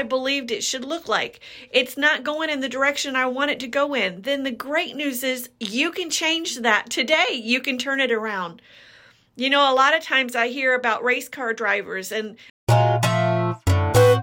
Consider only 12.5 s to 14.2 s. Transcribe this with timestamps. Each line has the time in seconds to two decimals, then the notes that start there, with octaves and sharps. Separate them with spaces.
12.69 A#2 F#3 G#3 F4
13.03 F3 A3 E5
13.67 F#2 A2 D3
13.95 A2 C4 F#4 B4 C5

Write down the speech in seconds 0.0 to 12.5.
believed it should look like, it's not going in the direction I want it to go in, then the great news is you can change that today. You can turn it around. You know, a lot of times I hear about race car drivers, and